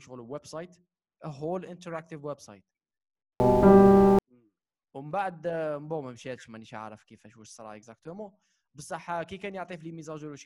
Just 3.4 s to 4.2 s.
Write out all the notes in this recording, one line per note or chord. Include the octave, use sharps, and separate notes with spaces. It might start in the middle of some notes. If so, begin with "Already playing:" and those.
Already playing: B2 G3
G3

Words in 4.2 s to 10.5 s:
ومن بعد آه، bon ما مشاتش مانيش عارف كيفاش واش صرا exactement بصح كي كان يعطي في les mises à jour واش